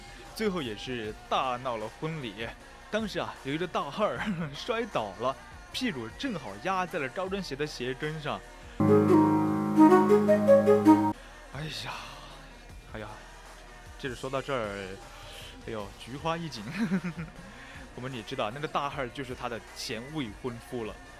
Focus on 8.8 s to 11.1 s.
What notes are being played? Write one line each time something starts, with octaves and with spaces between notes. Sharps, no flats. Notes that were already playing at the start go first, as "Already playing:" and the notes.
Already playing: G#2 D#3 F#3
G#4
F#4
D#4
D#4
F#4
G#4
D#5
C#5
G#4
D#4